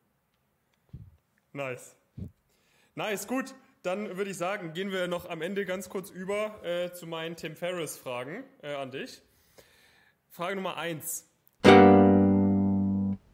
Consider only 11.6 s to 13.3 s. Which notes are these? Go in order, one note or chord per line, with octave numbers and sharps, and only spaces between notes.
G2 A#3 B3 D4 G4 F#5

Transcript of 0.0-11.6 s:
nice. Nice, gut. Dann würde ich sagen, gehen wir noch am Ende ganz kurz über äh, zu meinen Tim Ferriss-Fragen äh, an dich. Frage Nummer eins.